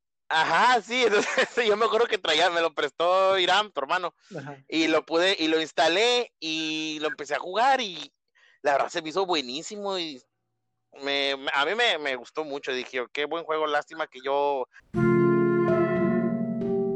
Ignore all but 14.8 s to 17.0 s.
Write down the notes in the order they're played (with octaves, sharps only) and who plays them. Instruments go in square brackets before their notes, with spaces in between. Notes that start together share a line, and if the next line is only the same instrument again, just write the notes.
[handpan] C#3 F3 A3 [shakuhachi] F4
[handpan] F#3 E5
F#3 G3 A#3
G4